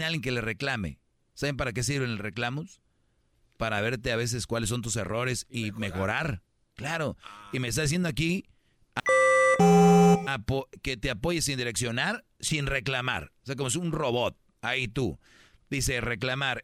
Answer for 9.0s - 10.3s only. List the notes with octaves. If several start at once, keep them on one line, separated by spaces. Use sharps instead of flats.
C5 D6 B6
F3 G#4 G5